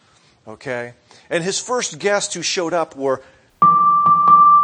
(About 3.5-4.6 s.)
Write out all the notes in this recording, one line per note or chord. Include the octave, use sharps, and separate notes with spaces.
D6
D6
D6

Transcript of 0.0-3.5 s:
Okay? And his first guests who showed up were